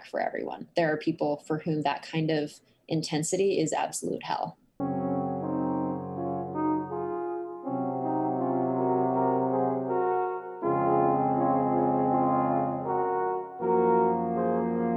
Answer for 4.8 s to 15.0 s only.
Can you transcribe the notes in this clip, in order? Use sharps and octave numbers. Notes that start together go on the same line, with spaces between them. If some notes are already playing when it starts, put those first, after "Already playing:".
Already playing: F#2 C#3 F#3 C4 C#4
C4 D#4
C#4 F4
D#4 F#4
F4 G#4
C3 F#3 C4 C#4
C4 D#4
C#4 F4
F#4 A#4
F#4 A#4
G#4 C5
F#4 A#4
F2 C#3 G#3 C4 F4 G#4
C#4 F4
C#4 F4
F4 G#4
F#4 A#4
F#2 F3 A#3 F#4 A#4
G#4 C5